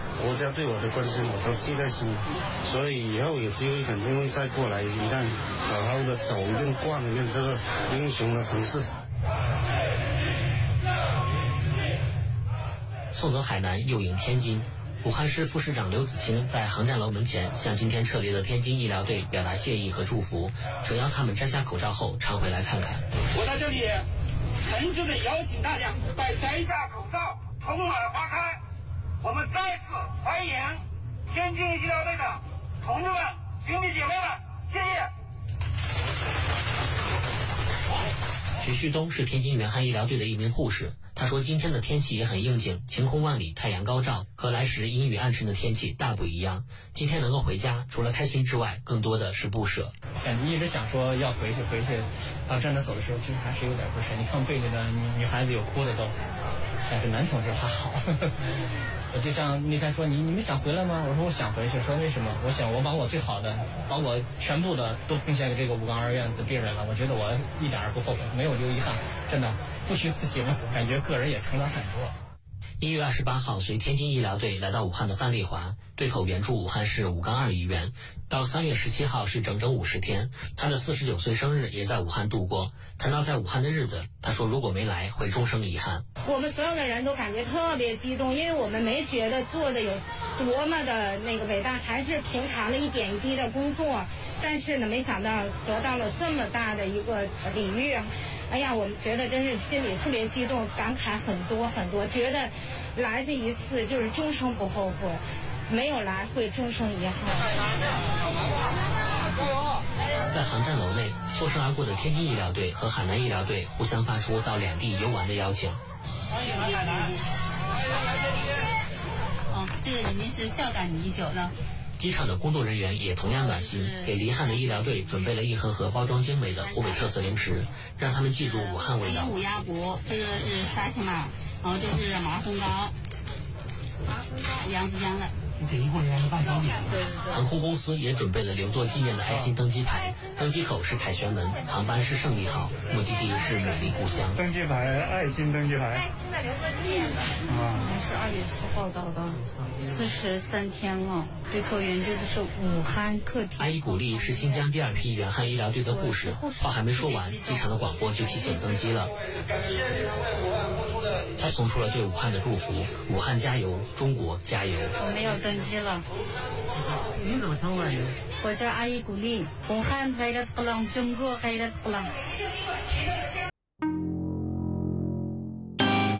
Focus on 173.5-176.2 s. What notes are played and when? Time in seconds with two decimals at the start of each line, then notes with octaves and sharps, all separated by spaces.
173.82 F1 D#4
175.80 G#2 C4 G4 G5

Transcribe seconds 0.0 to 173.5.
国家对我的关心，我都记在心里。所以以后有机会肯定会再过来一趟，好好的走一遍、逛一遍这个英雄的城市。送走海南，又迎天津。武汉市副市长刘子清在航站楼门前向今天撤离的天津医疗队表达谢意和祝福，只要他们摘下口罩后常回来看看。我在这里诚挚的邀请大家在摘下口罩，春暖花开。我们再次欢迎天津医疗队的同志们、兄弟姐妹们，谢谢。徐旭东是天津援汉医疗队的一名护士。他说：“今天的天气也很应景，晴空万里，太阳高照，和来时阴雨暗沉的天气大不一样。今天能够回家，除了开心之外，更多的是不舍。感觉一直想说要回去，回去，到站那走的时候，其实还是有点不舍。你看背里的女女孩子有哭的都，但是男同志还好。我就像那天说你你们想回来吗？我说我想回去。说为什么？我想我把我最好的，把我全部的都奉献给这个武冈二院的病人了。我觉得我一点儿不后悔，没有留遗憾，真的。”不虚此行，感觉个人也成长很多。一月二十八号，随天津医疗队来到武汉的范丽华，对口援助武汉市武冈二医院。到三月十七号是整整五十天，他的四十九岁生日也在武汉度过。谈到在武汉的日子，他说：“如果没来，会终生遗憾。”我们所有的人都感觉特别激动，因为我们没觉得做的有多么的那个伟大，还是平常的一点一滴的工作。但是呢，没想到得到了这么大的一个礼遇。哎呀，我们觉得真是心里特别激动，感慨很多很多，觉得来这一次就是终生不后悔，没有来会终生遗憾。在航站楼内，错身而过的天津医疗队和海南医疗队互相发出到两地游玩的邀请。欢迎海南！哦，这个已经是孝感已久了。机场的工作人员也同样暖心，给离汉的医疗队准备了一盒盒包装精美的湖北特色零食，让他们记住武汉味道。鸭脖，这个是沙琪玛，然后这是麻风糕，杨子江的。给医护人员的办糕点。航空公司也准备了留作纪念的爱心登机牌，登机口是凯旋门，航班是胜利号，目的地是美丽故乡。登机牌，爱心登机牌。爱心的留作纪念的。啊，我们是二月四号到的，四十三天了。对口援助的是武汉客体。阿依古丽是新疆第二批援汉医疗队的护士，话还没说完，机场的广播就提醒登机了。感谢你们为武汉。他送出了对武汉的祝福：武汉加油，中国加油。我没有登机了。你怎么称呼来着？我叫阿依古丽。武汉黑的不浪，中国黑的不浪。